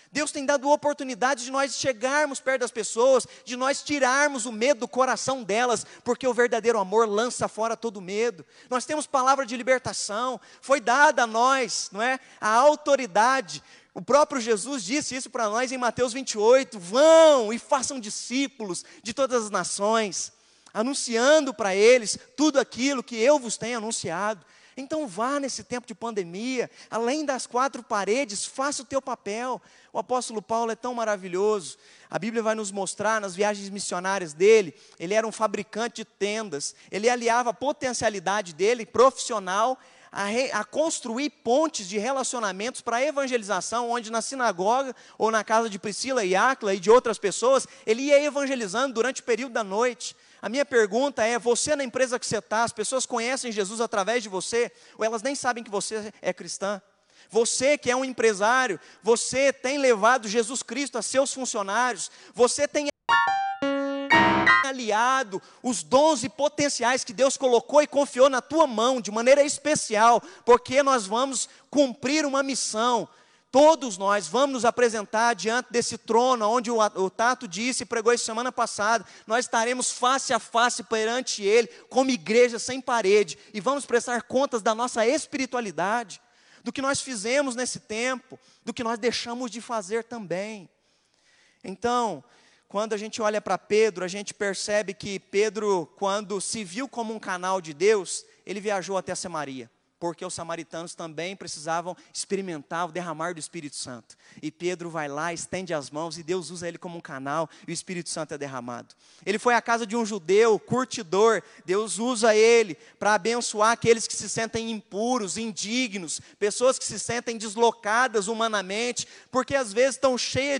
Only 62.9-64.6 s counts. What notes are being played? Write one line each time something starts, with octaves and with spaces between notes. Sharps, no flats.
A#5 C#6 F6 A6
G5
C#4
C2 G#2 E4 A#5 A#6 C#7
C6 D#6 F6 G6 A#6 B6